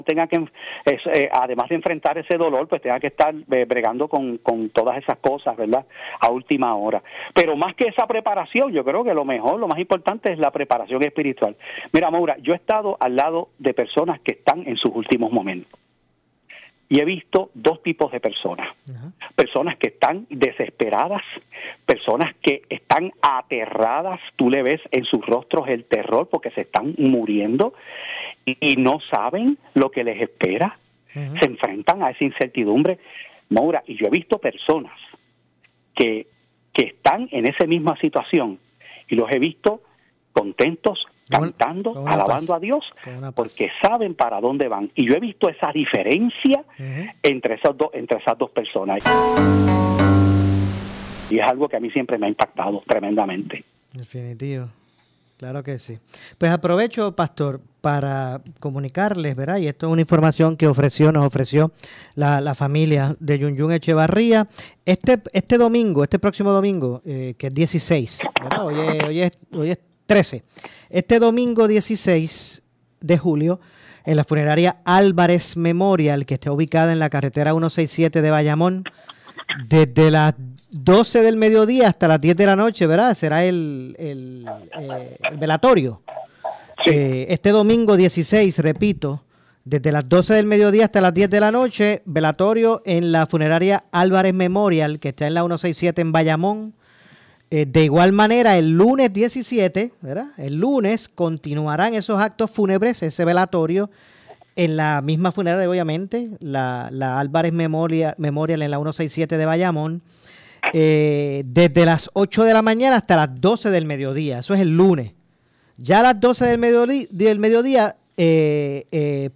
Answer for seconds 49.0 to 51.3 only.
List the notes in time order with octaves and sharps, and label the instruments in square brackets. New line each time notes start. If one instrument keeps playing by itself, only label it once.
[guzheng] A3 B3 B4
G2
F#3
G2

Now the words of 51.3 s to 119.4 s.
y es algo que a mí siempre me ha impactado tremendamente. Definitivo. Claro que sí. Pues aprovecho, pastor, para comunicarles, ¿verdad? Y esto es una información que ofreció, nos ofreció la, familia de Yunyun Echevarría. Este, este domingo, este próximo domingo, eh, que es 16, ¿verdad? Hoy hoy, es, hoy es 13. Este domingo 16 de julio en la funeraria Álvarez Memorial, que está ubicada en la carretera 167 de Bayamón, desde las 12 del mediodía hasta las 10 de la noche, ¿verdad? Será el, el, eh, velatorio. Eh, este domingo 16, repito, desde las 12 del mediodía hasta las 10 de la noche, velatorio en la funeraria Álvarez Memorial, que está en la 167 en Bayamón. Eh, de igual manera, el lunes 17, ¿verdad? El lunes continuarán esos actos fúnebres, ese velatorio, en la misma funeraria, obviamente, la, Álvarez Memorial, Memorial en la 167 de Bayamón, eh, desde las 8 de la mañana hasta las 12 del mediodía. Eso es el lunes. Ya a las 12 del mediodía, del mediodía eh,